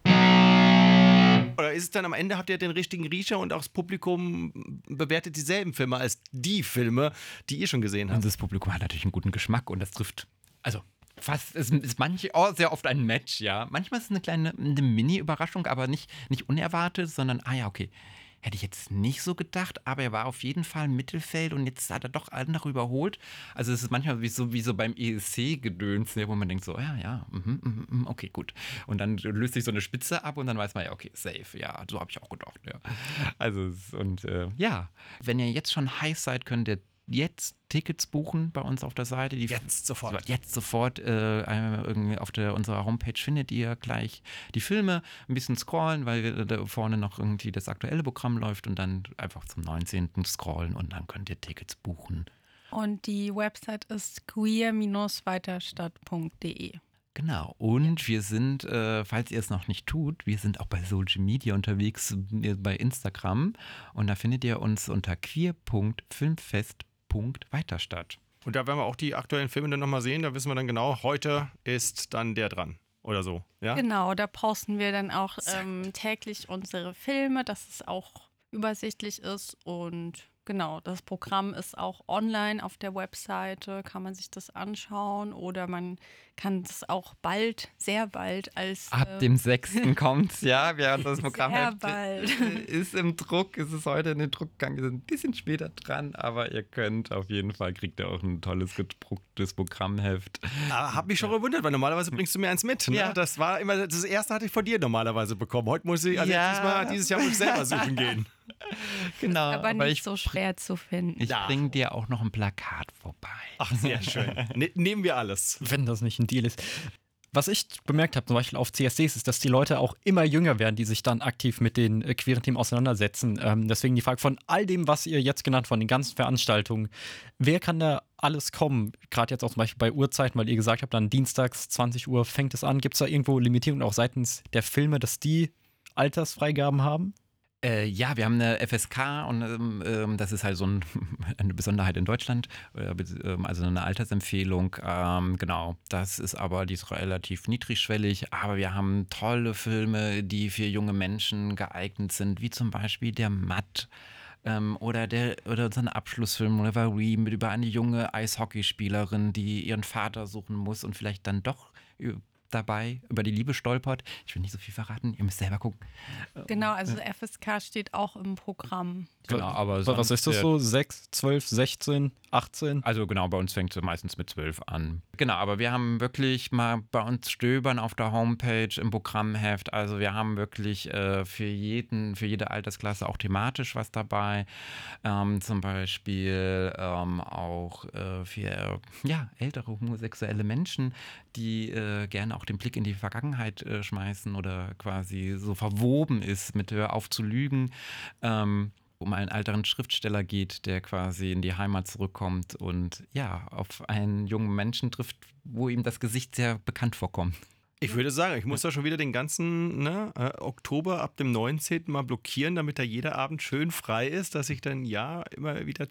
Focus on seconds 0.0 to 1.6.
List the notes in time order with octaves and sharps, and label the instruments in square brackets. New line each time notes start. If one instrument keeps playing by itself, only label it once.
[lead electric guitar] B2 F#3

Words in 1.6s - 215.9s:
Oder ist es dann am Ende, habt ihr den richtigen Riecher und auch das Publikum bewertet dieselben Filme als die Filme, die ihr schon gesehen habt? Unser Publikum hat natürlich einen guten Geschmack und das trifft, also fast, es ist manche, oh, sehr oft ein Match, ja. Manchmal ist es eine kleine eine Mini-Überraschung, aber nicht, nicht unerwartet, sondern, ah ja, okay. Hätte ich jetzt nicht so gedacht, aber er war auf jeden Fall im Mittelfeld und jetzt hat er doch andere überholt. Also es ist manchmal wie so, wie so beim ESC-Gedöns, ne, wo man denkt so, ja, ja, mhm, mhm, mhm, okay, gut. Und dann löst sich so eine Spitze ab und dann weiß man ja, okay, safe, ja, so habe ich auch gedacht, ja. Also und äh, ja, wenn ihr jetzt schon heiß seid, könnt ihr jetzt Tickets buchen bei uns auf der Seite. Die Jetzt sofort. Jetzt sofort äh, äh, irgendwie auf der, unserer Homepage findet ihr gleich die Filme. Ein bisschen scrollen, weil da vorne noch irgendwie das aktuelle Programm läuft und dann einfach zum 19. scrollen und dann könnt ihr Tickets buchen. Und die Website ist queer-weiterstadt.de. Genau. Und wir sind, äh, falls ihr es noch nicht tut, wir sind auch bei Social Media unterwegs, äh, bei Instagram. Und da findet ihr uns unter queer.filmfest.weiterstadt. Und da werden wir auch die aktuellen Filme dann nochmal sehen. Da wissen wir dann genau, heute ist dann der dran. Oder so. Ja? Genau, da posten wir dann auch ähm, täglich unsere Filme, dass es auch übersichtlich ist. Und genau, das Programm ist auch online auf der Webseite, kann man sich das anschauen oder man kann es auch bald, sehr bald als Ab äh, dem 6. kommt's, ja. Wir haben das Programm Sehr bald. ist im Druck. Es ist heute in den Druck gegangen. Wir sind ein bisschen später dran, aber ihr könnt auf jeden Fall, kriegt ihr auch ein tolles gedrucktes Programmheft. Ah, hab mich schon gewundert, weil normalerweise bringst du mir eins mit. Ne? Ja. Das war immer, das erste hatte ich von dir normalerweise bekommen. Heute muss ich, also Ja. dieses, Mal, dieses Jahr muss ich selber suchen gehen. Genau. aber nicht ich, so schwer zu finden. ich Ja. bringe dir auch noch ein Plakat vorbei. Ach, sehr schön. Ne, nehmen wir alles. wenn das nicht ein Deal ist. Was ich bemerkt habe, zum Beispiel auf CSDs, ist, dass die Leute auch immer jünger werden, die sich dann aktiv mit den äh, queeren Themen auseinandersetzen. Ähm, deswegen die Frage von all dem, was ihr jetzt genannt, von den ganzen Veranstaltungen, wer kann da alles kommen? Gerade jetzt auch zum Beispiel bei Uhrzeiten, weil ihr gesagt habt, dann dienstags 20 Uhr fängt es an. Gibt es da irgendwo Limitierungen auch seitens der Filme, dass die Altersfreigaben haben? Äh, ja, wir haben eine FSK und ähm, ähm, das ist halt so ein, eine Besonderheit in Deutschland, äh, ähm, also eine Altersempfehlung. Ähm, genau, das ist aber, die ist relativ niedrigschwellig, aber wir haben tolle Filme, die für junge Menschen geeignet sind, wie zum Beispiel der Matt. Ähm, oder, der, oder unseren Abschlussfilm Reverie mit über eine junge Eishockeyspielerin, die ihren Vater suchen muss und vielleicht dann doch dabei über die Liebe stolpert. Ich will nicht so viel verraten, ihr müsst selber gucken. Genau, also FSK steht auch im Programm. Genau, aber Was ist das so? 6, 12, 16, 18? Also genau, bei uns fängt es meistens mit 12 an. Genau, aber wir haben wirklich mal bei uns stöbern auf der Homepage im Programmheft. Also wir haben wirklich äh, für jeden, für jede Altersklasse auch thematisch was dabei. Ähm, zum Beispiel ähm, auch äh, für äh, ja, ältere homosexuelle Menschen, die äh, gerne auch den Blick in die Vergangenheit äh, schmeißen oder quasi so verwoben ist mit Hör auf zu lügen. Ähm, um einen älteren Schriftsteller geht, der quasi in die Heimat zurückkommt und ja, auf einen jungen Menschen trifft, wo ihm das Gesicht sehr bekannt vorkommt. Ich würde sagen, ich muss da schon wieder den ganzen ne, äh, Oktober ab dem 19. mal blockieren, damit da jeder Abend schön frei ist, dass ich dann ja immer wieder